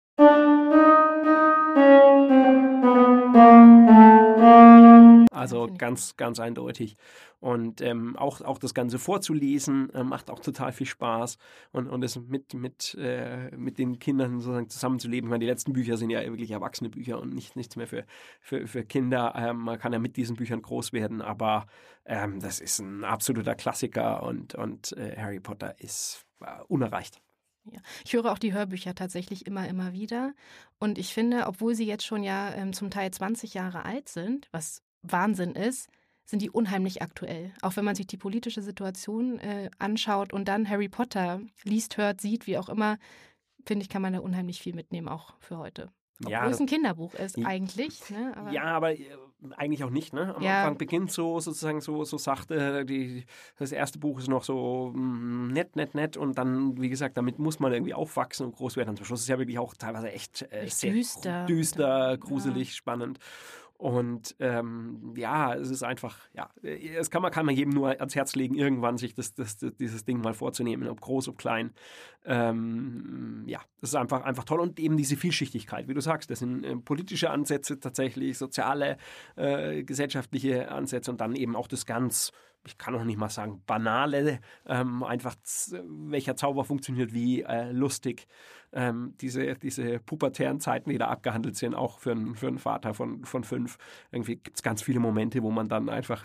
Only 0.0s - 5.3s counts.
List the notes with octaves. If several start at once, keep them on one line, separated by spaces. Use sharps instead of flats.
D4
D#4
D#4
C#4
C4
B3
A#3
A3
A#3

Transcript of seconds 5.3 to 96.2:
Also ja, ganz, ganz eindeutig. Und ähm, auch, auch das Ganze vorzulesen äh, macht auch total viel Spaß und, und es mit, mit, äh, mit den Kindern sozusagen zusammenzuleben. Ich meine, die letzten Bücher sind ja wirklich erwachsene Bücher und nicht, nichts mehr für, für, für Kinder. Ähm, man kann ja mit diesen Büchern groß werden, aber ähm, das ist ein absoluter Klassiker und, und äh, Harry Potter ist äh, unerreicht. Ja. Ich höre auch die Hörbücher tatsächlich immer, immer wieder. Und ich finde, obwohl sie jetzt schon ja ähm, zum Teil 20 Jahre alt sind, was Wahnsinn ist, sind die unheimlich aktuell. Auch wenn man sich die politische Situation äh, anschaut und dann Harry Potter liest, hört, sieht, wie auch immer, finde ich, kann man da unheimlich viel mitnehmen, auch für heute. Obwohl ja, es ein Kinderbuch ist eigentlich. Ne? Aber ja, aber äh, eigentlich auch nicht. Ne? Am ja. Anfang beginnt so sozusagen so, so sachte. Die, das erste Buch ist noch so mm, nett, nett, nett. Und dann, wie gesagt, damit muss man irgendwie aufwachsen und groß werden. Und zum Schluss ist ja wirklich auch teilweise echt äh, sehr düster, düster gruselig, ja. spannend. Und ähm, ja, es ist einfach, ja, es kann man, kann man jedem nur ans Herz legen, irgendwann sich das, das, das dieses Ding mal vorzunehmen, ob groß, ob klein. Ähm, ja, das ist einfach, einfach toll. Und eben diese Vielschichtigkeit, wie du sagst, das sind äh, politische Ansätze tatsächlich, soziale, äh, gesellschaftliche Ansätze und dann eben auch das ganz, ich kann auch nicht mal sagen, banale, ähm, einfach welcher Zauber funktioniert wie, äh, lustig, ähm, diese, diese pubertären Zeiten, die da abgehandelt sind, auch für, einen für einen Vater von, von fünf. Irgendwie gibt es ganz viele Momente, wo man dann einfach